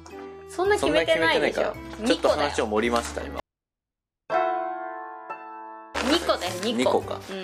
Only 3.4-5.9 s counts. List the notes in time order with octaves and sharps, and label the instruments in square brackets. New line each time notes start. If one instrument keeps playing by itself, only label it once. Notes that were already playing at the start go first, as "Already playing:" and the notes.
[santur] A3 E4 F4 [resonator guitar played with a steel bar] C5 E5 F#5
[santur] A5 E6